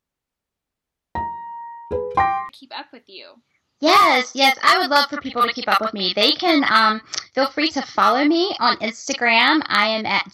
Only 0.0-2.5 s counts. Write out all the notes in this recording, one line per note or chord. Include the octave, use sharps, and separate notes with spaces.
A#5
G#4 B4
G5 C6 D6 A#6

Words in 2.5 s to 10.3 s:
keep up with you? Yes, yes, I would love for people to keep up with me. They can um, feel free to follow me on Instagram. I am at